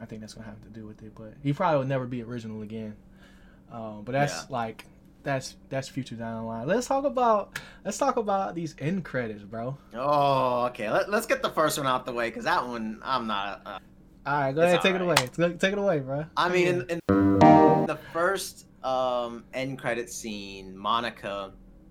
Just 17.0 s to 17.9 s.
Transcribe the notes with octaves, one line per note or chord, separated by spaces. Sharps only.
G2
D#3 G3 A#3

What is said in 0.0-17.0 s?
think that's gonna have to do with it, but he probably will never be original again. Um, but that's Yeah. like that's that's future down the line. Let's talk about let's talk about these end credits, bro. Oh, okay. Let, let's get the first one out the way because that one I'm not. Uh, All right, go ahead, take it away. Take it away, bro. I mean, in, in